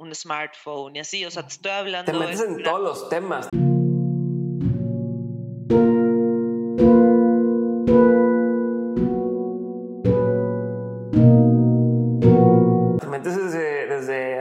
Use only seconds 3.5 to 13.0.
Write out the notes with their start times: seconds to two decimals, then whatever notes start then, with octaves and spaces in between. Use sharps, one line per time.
3.53 C#3 F3 A#3 F4
4.61 A#2 F#3 C#4
5.70 A#3 F4 A#4
6.78 A#3 F4 B4
7.87 A#3 F4 G#4 B4
8.97 F#3 B3 F#4
10.05 A#2 F#3 C#4 G#4 B4
11.13 B2 A#3 D#4
12.22 A#2 F3 B3 F#4 A#4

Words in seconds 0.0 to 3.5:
smartphone y así. O sea, te estoy hablando. Te metes en todos los temas,